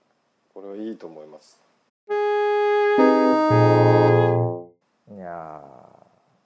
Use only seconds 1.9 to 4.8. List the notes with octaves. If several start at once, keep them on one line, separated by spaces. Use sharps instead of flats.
G#4
C4 D#4 G4 B4
F2 A#2 G#4